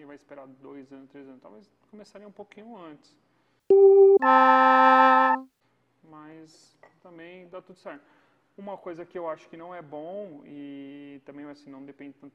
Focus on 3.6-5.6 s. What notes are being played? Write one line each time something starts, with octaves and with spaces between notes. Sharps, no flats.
G4
C4 A5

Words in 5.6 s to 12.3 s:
Mas também dá tudo certo. Uma coisa que eu acho que não é bom, e também assim, não depende tanto